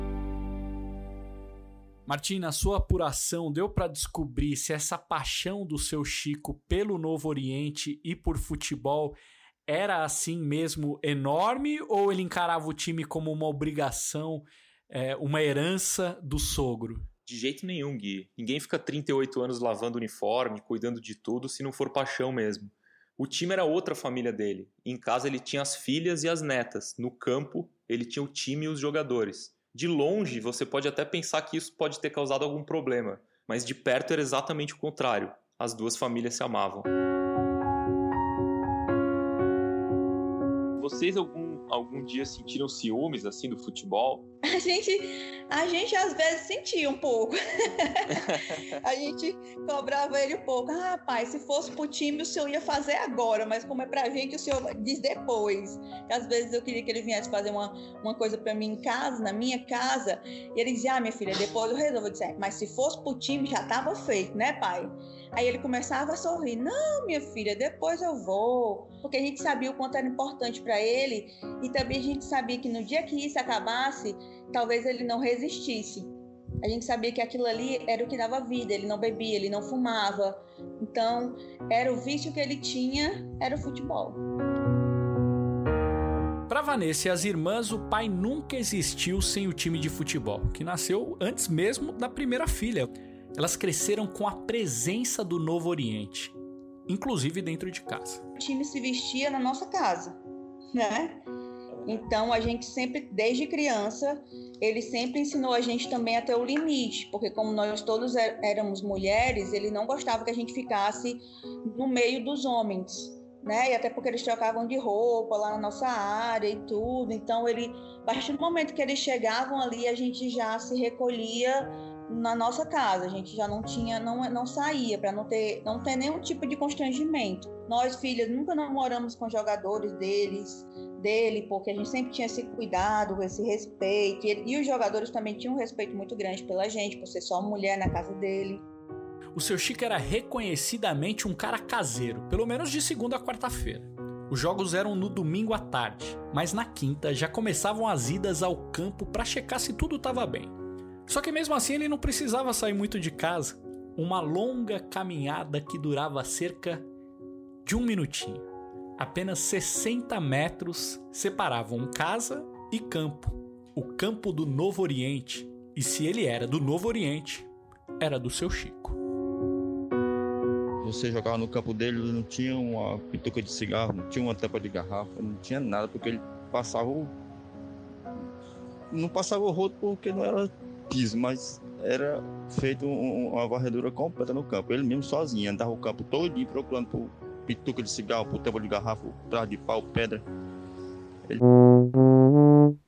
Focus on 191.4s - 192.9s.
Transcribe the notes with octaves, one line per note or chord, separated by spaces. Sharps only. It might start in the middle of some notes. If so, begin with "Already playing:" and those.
Already playing: B2
C3
D3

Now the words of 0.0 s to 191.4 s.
Martim, na sua apuração, deu para descobrir se essa paixão do seu Chico pelo Novo Oriente e por futebol era assim mesmo enorme ou ele encarava o time como uma obrigação é, uma herança do sogro. De jeito nenhum, Gui. Ninguém fica 38 anos lavando uniforme, cuidando de tudo, se não for paixão mesmo. O time era outra família dele. Em casa ele tinha as filhas e as netas. No campo, ele tinha o time e os jogadores. De longe, você pode até pensar que isso pode ter causado algum problema, mas de perto era exatamente o contrário. As duas famílias se amavam. Vocês algum, algum dia sentiram ciúmes assim do futebol? A gente, a gente às vezes sentia um pouco. a gente cobrava ele um pouco. Ah, rapaz, se fosse pro time, o senhor ia fazer agora, mas como é pra gente, o senhor diz depois. Que às vezes eu queria que ele viesse fazer uma, uma coisa pra mim em casa, na minha casa, e ele dizia, ah, minha filha, depois eu resolvo. Eu disse, é, mas se fosse pro time, já tava feito, né, pai? Aí ele começava a sorrir. Não, minha filha, depois eu vou. Porque a gente sabia o quanto era importante para ele e também a gente sabia que no dia que isso acabasse, talvez ele não resistisse. A gente sabia que aquilo ali era o que dava vida, ele não bebia, ele não fumava. Então, era o vício que ele tinha, era o futebol. Para Vanessa e as irmãs, o pai nunca existiu sem o time de futebol, que nasceu antes mesmo da primeira filha. Elas cresceram com a presença do Novo Oriente, inclusive dentro de casa. O time se vestia na nossa casa, né? Então a gente sempre, desde criança, ele sempre ensinou a gente também a ter o limite, porque como nós todos é, éramos mulheres, ele não gostava que a gente ficasse no meio dos homens, né? E até porque eles trocavam de roupa lá na nossa área e tudo. Então ele, a partir do momento que eles chegavam ali, a gente já se recolhia na nossa casa. A gente já não tinha, não, não saía para não ter, não ter nenhum tipo de constrangimento. Nós filhas nunca namoramos com jogadores deles, dele, porque a gente sempre tinha esse cuidado, esse respeito. E, e os jogadores também tinham um respeito muito grande pela gente, por ser só mulher na casa dele. O seu Chico era reconhecidamente um cara caseiro, pelo menos de segunda a quarta-feira. Os jogos eram no domingo à tarde, mas na quinta já começavam as idas ao campo para checar se tudo estava bem. Só que mesmo assim ele não precisava sair muito de casa. Uma longa caminhada que durava cerca de um minutinho. Apenas 60 metros separavam casa e campo. O campo do Novo Oriente. E se ele era do Novo Oriente, era do seu Chico. Você jogava no campo dele, não tinha uma pituca de cigarro, não tinha uma tampa de garrafa, não tinha nada, porque ele passava o. Não passava o rodo porque não era piso, mas era feito um, uma varredura completa no campo. Ele mesmo sozinho, andava o campo todo procurando por pituca de cigarro, por tampa de garrafa, por trás de pau, pedra. Ele